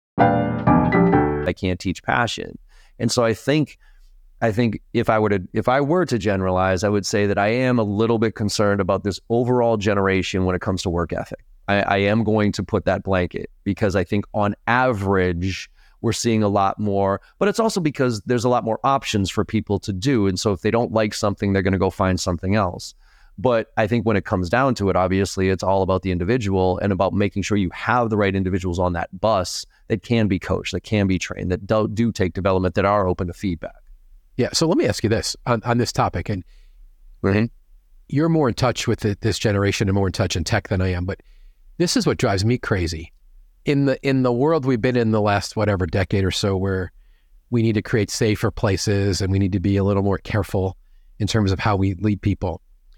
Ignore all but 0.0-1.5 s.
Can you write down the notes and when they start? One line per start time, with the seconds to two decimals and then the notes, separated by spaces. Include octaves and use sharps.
0.18 E1 A#2 D4 B4 F5 G5
0.67 F1 D2 B2 E3 B3 D6
0.92 A#1 F3 G3 G4 B6
1.12 D2 F#4 A4 G5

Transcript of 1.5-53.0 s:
I can't teach passion. And so I think I think if I were to if I were to generalize, I would say that I am a little bit concerned about this overall generation when it comes to work ethic. I, I am going to put that blanket because I think on average we're seeing a lot more, but it's also because there's a lot more options for people to do. And so if they don't like something, they're going to go find something else. But I think when it comes down to it, obviously, it's all about the individual and about making sure you have the right individuals on that bus that can be coached, that can be trained, that do, do take development, that are open to feedback. Yeah. So let me ask you this on, on this topic. And mm-hmm. you're more in touch with the, this generation and more in touch in tech than I am. But this is what drives me crazy. In the in the world we've been in the last whatever decade or so where we need to create safer places and we need to be a little more careful in terms of how we lead people.